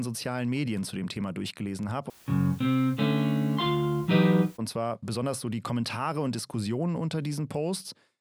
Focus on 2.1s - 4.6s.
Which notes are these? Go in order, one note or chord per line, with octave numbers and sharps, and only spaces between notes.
F#2 C#3
C3 C4
D3 A3 C#4
D2 F4 F5 C6
E3 F#3 D#4 G4 B4 D#5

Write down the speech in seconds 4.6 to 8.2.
Und zwar besonders so die Kommentare und Diskussionen unter diesen Posts.